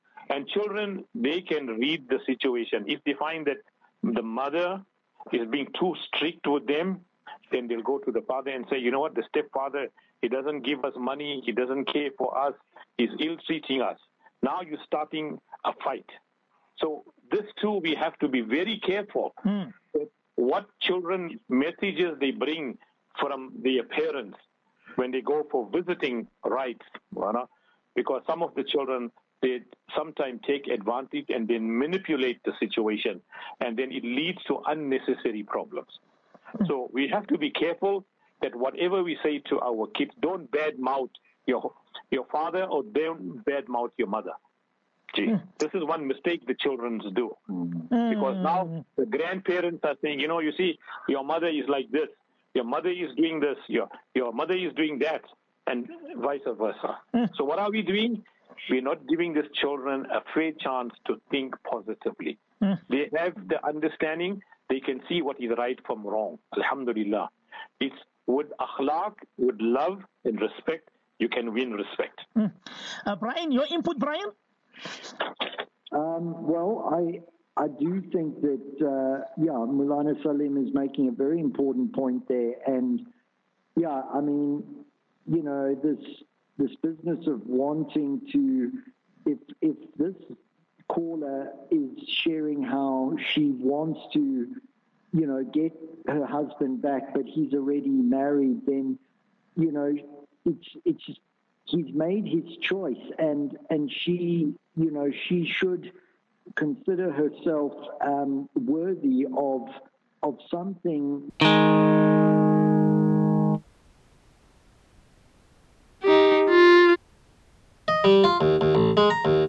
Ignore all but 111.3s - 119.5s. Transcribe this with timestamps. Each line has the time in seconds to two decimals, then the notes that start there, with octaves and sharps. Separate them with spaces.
111.41 D#3 G#3
116.03 D#4 G4
116.49 F4
117.88 D#5
118.04 G3
118.24 F4
118.41 D#2
118.61 D#2
118.75 A1
118.97 G#3
119.10 A#5
119.25 D#2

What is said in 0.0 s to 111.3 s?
And children, they can read the situation. If they find that the mother is being too strict with them, then they'll go to the father and say, you know what, the stepfather, he doesn't give us money, he doesn't care for us, he's ill treating us. Now you're starting a fight. So this too, we have to be very careful. Hmm. that What children messages they bring from their parents when they go for visiting rights, you know, because some of the children they sometimes take advantage and then manipulate the situation, and then it leads to unnecessary problems. So we have to be careful that whatever we say to our kids, don't badmouth your your father or don't badmouth your mother. Gee, hmm. this is one mistake the children do. Hmm. Because now hmm. the grandparents are saying, you know, you see, your mother is like this, your mother is doing this, your your mother is doing that, and vice versa. So what are we doing? we're not giving these children a fair chance to think positively. They have the understanding, they can see what is right from wrong. Alhamdulillah. It's with akhlaq, with love and respect, you can win respect. Uh, Brian, your input, Brian? Um, well, I I do think that uh, yeah, Mulana Salim is making a very important point there, and yeah, I mean, you know, this this business of wanting to, if if this caller is sharing how she wants to, you know, get her husband back, but he's already married, then, you know, it's it's he's made his choice, and and she, you know, she should consider herself um, worthy of of something.